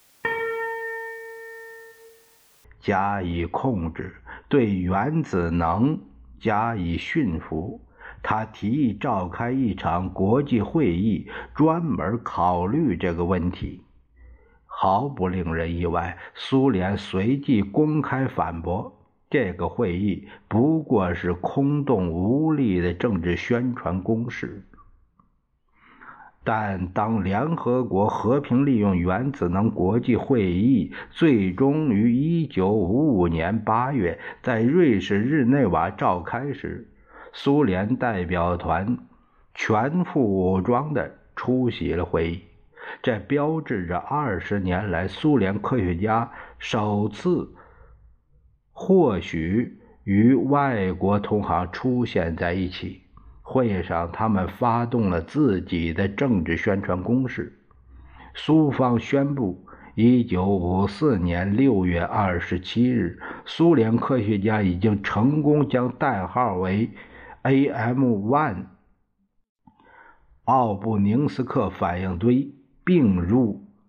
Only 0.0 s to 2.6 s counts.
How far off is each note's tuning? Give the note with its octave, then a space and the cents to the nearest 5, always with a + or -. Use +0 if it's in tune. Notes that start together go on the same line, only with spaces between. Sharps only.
A#4 -45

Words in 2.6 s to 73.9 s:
加以控制，对原子能加以驯服。他提议召开一场国际会议，专门考虑这个问题。毫不令人意外，苏联随即公开反驳，这个会议不过是空洞无力的政治宣传攻势。但当联合国和平利用原子能国际会议最终于 1955年8月在瑞士日内瓦召开时，苏联代表团全副武装地出席了会议。这标志着二十年来苏联科学家首次或许与外国同行出现在一起。会上，他们发动了自己的政治宣传攻势。苏方宣布，一九五四年六月二十七日，苏联科学家已经成功将代号为 “AM One” 奥布宁斯克反应堆。并入